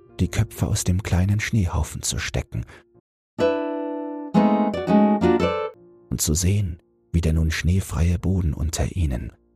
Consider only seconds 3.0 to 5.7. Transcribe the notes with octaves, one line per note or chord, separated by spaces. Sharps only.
D4 E4 B4 E5
G#3 A3 B3 C4 D4 D#4
F#4 D5
G#3 A3 C#4 D#4 F#4
A#3 D4 F4 F#4
A4 B4 C5 D5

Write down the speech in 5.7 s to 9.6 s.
und zu sehen, wie der nun schneefreie Boden unter ihnen